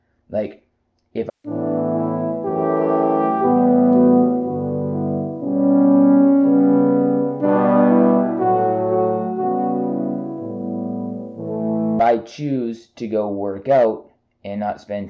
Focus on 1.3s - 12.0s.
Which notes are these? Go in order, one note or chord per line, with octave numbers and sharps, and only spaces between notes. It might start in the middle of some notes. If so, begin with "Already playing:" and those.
A2 E3 B3 D4
E4
F#2 E3 A3 G4
A2 E3 G3 B3
F#4
G2 D3 G3 B3 F#4
E4
B2 G3 B3 C#4
C#3 G3 B3
B2 G3 B3 D4
E4
A2 F#3 A3 F#4
F#4
C#3 G3 B3 F#4
E4
A2 G3 B3
A2 E3 A3